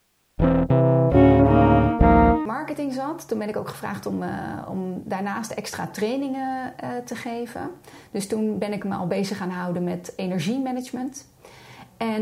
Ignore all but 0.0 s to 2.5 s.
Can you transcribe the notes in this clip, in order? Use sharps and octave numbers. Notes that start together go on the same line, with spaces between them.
E1 E3 C4
C3 E3
D2 A2 C#3 C#4 F#4
A#3 D#4
G#1 C#2 F3 A#3 D#4